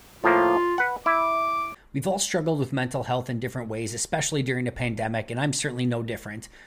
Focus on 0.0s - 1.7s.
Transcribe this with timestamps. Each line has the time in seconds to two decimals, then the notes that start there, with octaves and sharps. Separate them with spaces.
0.24 A2 F3 A#3 F4
0.78 B4 F#5
1.06 E4 D6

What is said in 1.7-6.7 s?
We've all struggled with mental health in different ways, especially during a pandemic, and I'm certainly no different.